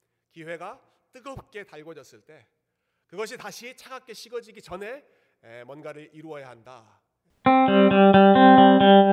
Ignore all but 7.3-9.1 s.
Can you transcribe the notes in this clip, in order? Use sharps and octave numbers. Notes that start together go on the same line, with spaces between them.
C4
G3
G3
G3
C4
G3
G3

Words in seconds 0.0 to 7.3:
기회가 뜨겁게 달궈졌을 때 그것이 다시 차갑게 식어지기 전에 뭔가를 이루어야 한다.